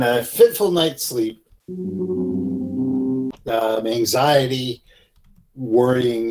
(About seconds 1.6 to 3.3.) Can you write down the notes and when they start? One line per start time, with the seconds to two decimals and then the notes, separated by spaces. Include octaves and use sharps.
1.68 F#3
1.84 G2
1.99 F#3
2.15 C4
2.30 G2
2.45 G2
2.61 C4
2.77 C3
2.92 G3
3.07 C3